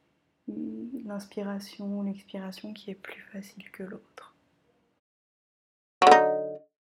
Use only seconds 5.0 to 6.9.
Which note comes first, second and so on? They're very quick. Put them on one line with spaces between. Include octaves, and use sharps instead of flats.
F#3 D3 D#4